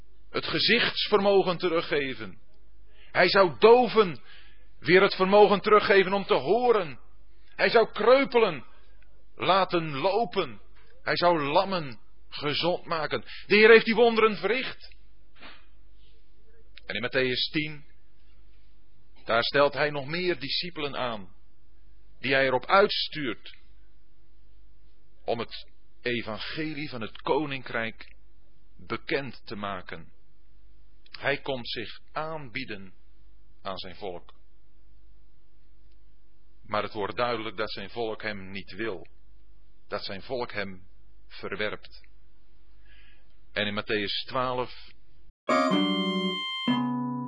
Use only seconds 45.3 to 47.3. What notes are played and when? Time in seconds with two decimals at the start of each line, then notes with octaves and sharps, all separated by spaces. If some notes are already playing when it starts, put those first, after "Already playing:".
45.49 C4 C#4 F4 C#5 D#5 D6
45.70 F#3 G3 D4 C6
46.68 C#3 B3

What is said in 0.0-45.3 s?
het gezichtsvermogen teruggeven. Hij zou doven weer het vermogen teruggeven om te horen. Hij zou kreupelen laten lopen. Hij zou lammen gezond maken. De Heer heeft die wonderen verricht. En in Matthäus 10, daar stelt hij nog meer discipelen aan, die hij erop uitstuurt om het evangelie van het koninkrijk bekend te maken. Hij komt zich aanbieden aan zijn volk. Maar het wordt duidelijk dat zijn volk hem niet wil. Dat zijn volk hem verwerpt. En in Matthäus 12